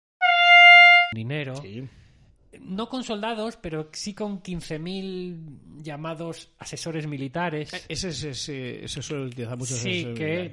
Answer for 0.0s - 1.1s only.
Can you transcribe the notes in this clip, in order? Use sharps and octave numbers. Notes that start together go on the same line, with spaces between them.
F5